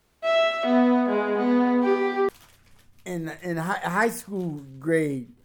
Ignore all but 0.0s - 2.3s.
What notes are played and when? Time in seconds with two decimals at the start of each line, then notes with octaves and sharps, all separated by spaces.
0.24 E5
0.66 B3
1.09 G#3
1.38 B3
1.83 G4